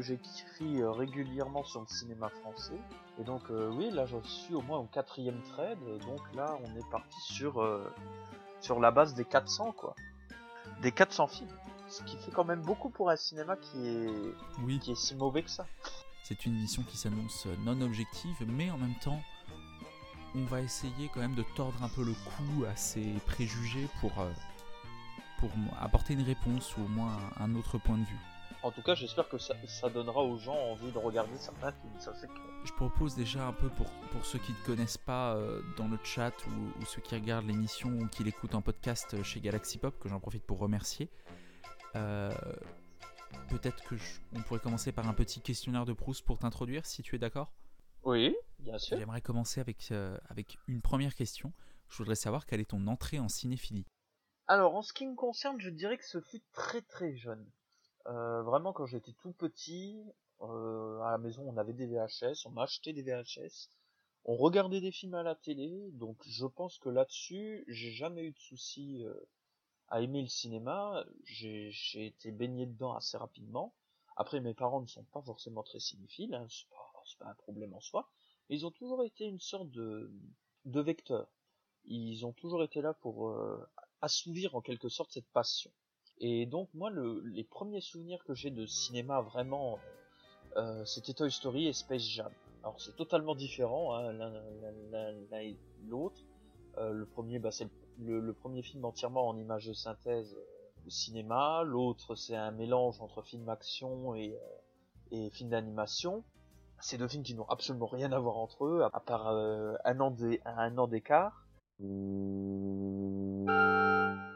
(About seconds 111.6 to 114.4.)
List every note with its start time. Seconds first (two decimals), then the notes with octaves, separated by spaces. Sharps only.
111.80 G2
113.48 A4 G5 F6